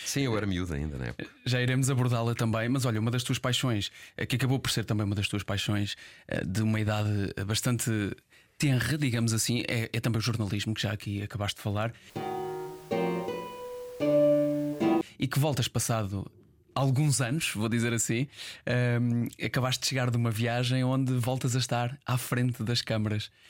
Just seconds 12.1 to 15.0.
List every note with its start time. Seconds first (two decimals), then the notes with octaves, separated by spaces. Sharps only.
12.16 D#3 F#4
12.91 F3 C4 F#4 G4 A#4 C#5
13.28 B4
14.00 D3 D4 D5
14.80 D#3 E3 G3 B3 E4 F4